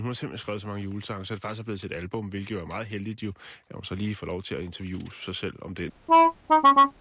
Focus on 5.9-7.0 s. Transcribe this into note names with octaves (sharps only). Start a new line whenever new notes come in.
E4
D#4
C#4
C#4